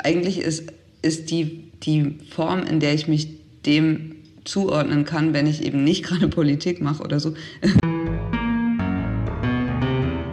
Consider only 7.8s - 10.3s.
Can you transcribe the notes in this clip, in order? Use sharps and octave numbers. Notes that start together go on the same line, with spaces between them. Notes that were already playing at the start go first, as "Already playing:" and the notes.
E3
G#1
A#3
F#2
A1
D1
B2
D2
C3
E2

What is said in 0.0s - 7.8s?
Eigentlich ist, ist die, die Form, in der ich mich dem zuordnen kann, wenn ich eben nicht gerade Politik mache oder so,